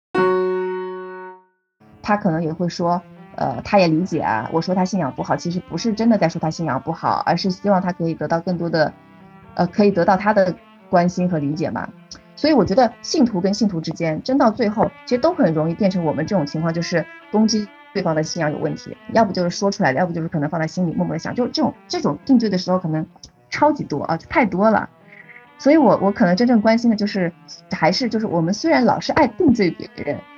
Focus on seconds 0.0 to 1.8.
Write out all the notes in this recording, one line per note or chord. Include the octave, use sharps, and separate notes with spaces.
F#3 F#4